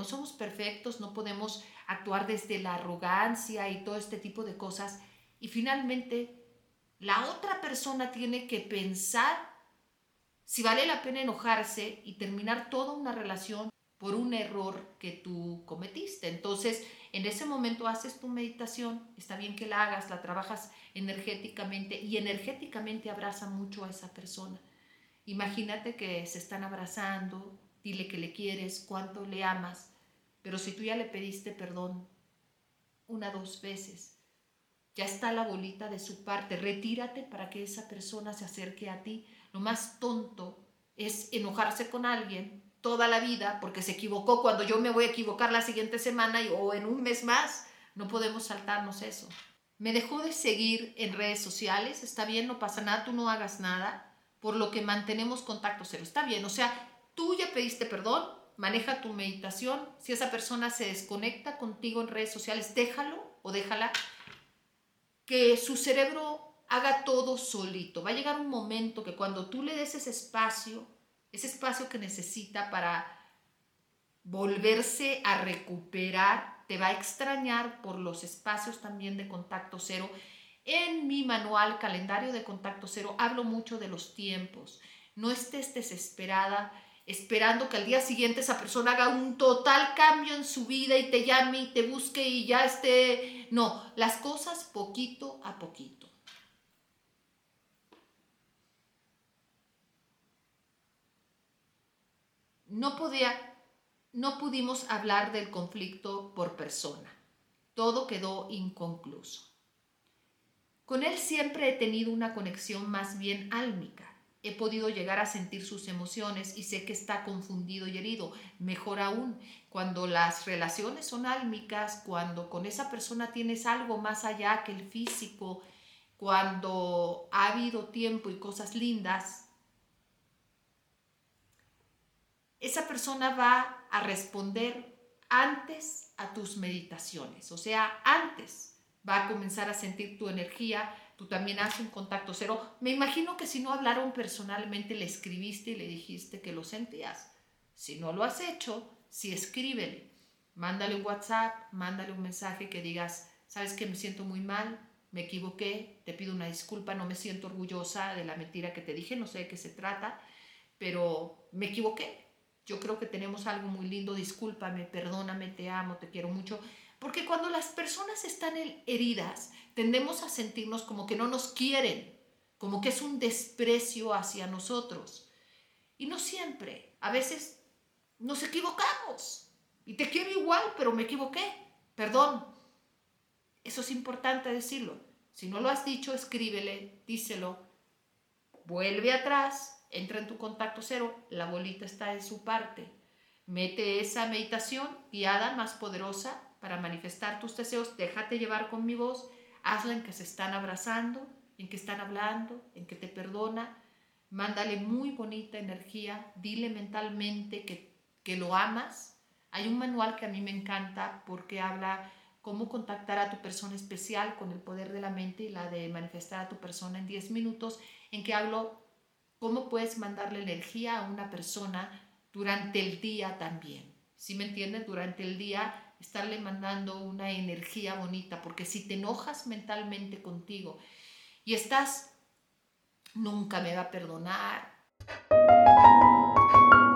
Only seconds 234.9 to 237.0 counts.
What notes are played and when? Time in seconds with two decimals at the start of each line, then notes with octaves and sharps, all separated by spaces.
235.31 D#5
235.48 F5
235.66 G#5
235.77 B5
235.84 A#5
236.01 B5
236.36 C#6
236.54 C#6
236.72 F6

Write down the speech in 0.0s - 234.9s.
somos perfectos, no podemos actuar desde la arrogancia y todo este tipo de cosas. Y finalmente la otra persona tiene que pensar si vale la pena enojarse y terminar toda una relación por un error que tú cometiste. Entonces, en ese momento haces tu meditación, está bien que la hagas, la trabajas energéticamente y energéticamente abraza mucho a esa persona. Imagínate que se están abrazando, dile que le quieres, cuánto le amas, pero si tú ya le pediste perdón una, dos veces, ya está la bolita de su parte, retírate para que esa persona se acerque a ti. Lo más tonto es enojarse con alguien toda la vida porque se equivocó cuando yo me voy a equivocar la siguiente semana o en un mes más. No podemos saltarnos eso. Me dejó de seguir en redes sociales, está bien, no pasa nada, tú no hagas nada, por lo que mantenemos contacto cero, está bien, o sea, tú ya pediste perdón, maneja tu meditación, si esa persona se desconecta contigo en redes sociales, déjalo o déjala, que su cerebro haga todo solito. Va a llegar un momento que cuando tú le des ese espacio, ese espacio que necesita para volverse a recuperar, te va a extrañar por los espacios también de contacto cero. En mi manual calendario de contacto cero hablo mucho de los tiempos. No estés desesperada esperando que al día siguiente esa persona haga un total cambio en su vida y te llame y te busque y ya esté... No, las cosas poquito a poquito. no podía, no pudimos hablar del conflicto por persona. Todo quedó inconcluso. Con él siempre he tenido una conexión más bien álmica. He podido llegar a sentir sus emociones y sé que está confundido y herido. Mejor aún, cuando las relaciones son álmicas, cuando con esa persona tienes algo más allá que el físico, cuando ha habido tiempo y cosas lindas, esa persona va a responder antes a tus meditaciones, o sea, antes va a comenzar a sentir tu energía, tú también haces un contacto cero. Me imagino que si no hablaron personalmente, le escribiste y le dijiste que lo sentías. Si no lo has hecho, sí escríbele, mándale un WhatsApp, mándale un mensaje que digas, sabes que me siento muy mal, me equivoqué, te pido una disculpa, no me siento orgullosa de la mentira que te dije, no sé de qué se trata, pero me equivoqué, yo creo que tenemos algo muy lindo, discúlpame, perdóname, te amo, te quiero mucho. Porque cuando las personas están heridas, tendemos a sentirnos como que no nos quieren, como que es un desprecio hacia nosotros. Y no siempre, a veces nos equivocamos. Y te quiero igual, pero me equivoqué. Perdón. Eso es importante decirlo. Si no lo has dicho, escríbele, díselo. Vuelve atrás, entra en tu contacto cero, la bolita está en su parte. Mete esa meditación guiada más poderosa para manifestar tus deseos, déjate llevar con mi voz, hazla en que se están abrazando, en que están hablando, en que te perdona, mándale muy bonita energía, dile mentalmente que, que lo amas. Hay un manual que a mí me encanta porque habla cómo contactar a tu persona especial con el poder de la mente y la de manifestar a tu persona en 10 minutos, en que hablo cómo puedes mandarle energía a una persona durante el día también. ¿Sí me entiendes? Durante el día estarle mandando una energía bonita, porque si te enojas mentalmente contigo y estás, nunca me va a perdonar,